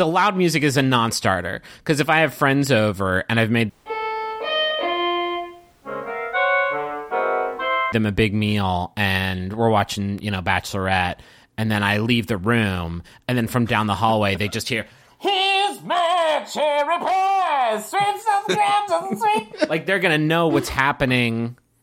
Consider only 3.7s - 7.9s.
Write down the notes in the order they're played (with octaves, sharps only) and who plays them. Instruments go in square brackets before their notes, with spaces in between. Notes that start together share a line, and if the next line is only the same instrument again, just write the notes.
[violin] A4
D#5
F4
[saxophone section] C#3 G#3 A#3 C4 C#4
B3 A#4 E5 F5
C5 C#5 F#5
D3
G#3 B3 C4 E4 F#4 A#4
E4 C5